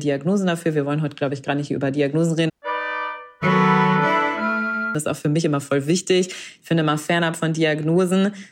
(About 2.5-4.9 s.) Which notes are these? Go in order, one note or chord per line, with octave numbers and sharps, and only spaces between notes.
D#4 B4 D5
D#3 F#3 B3 A4 B4
D4 E4
A3 F6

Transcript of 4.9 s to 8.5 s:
Das ist auch für mich immer voll wichtig. Ich finde mal fernab von Diagnosen,